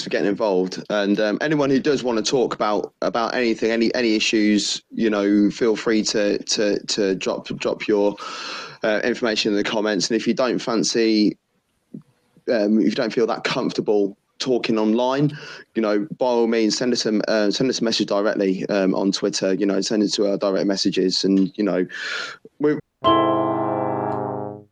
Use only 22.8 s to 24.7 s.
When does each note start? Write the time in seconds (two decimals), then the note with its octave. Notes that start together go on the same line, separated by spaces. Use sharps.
23.04 G#2 C3 E4 A4 E5 C6 G7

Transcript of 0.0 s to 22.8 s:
for getting involved. And um, anyone who does want to talk about about anything, any any issues, you know, feel free to to to drop drop your uh, information in the comments. And if you don't fancy, um, if you don't feel that comfortable talking online, you know, by all means, send us a uh, send us a message directly um, on Twitter. You know, send it to our direct messages, and you know, we've